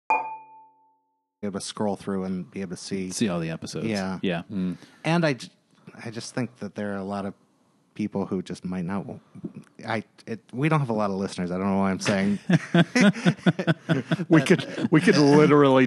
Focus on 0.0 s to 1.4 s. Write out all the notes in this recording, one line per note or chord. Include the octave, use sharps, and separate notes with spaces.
A5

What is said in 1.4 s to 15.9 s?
able to scroll through and be able to see See all the episodes. Yeah. Yeah. And I, I just think that there are a lot of people who just might not. I it, we don't have a lot of listeners. I don't know why I'm saying. we could we could literally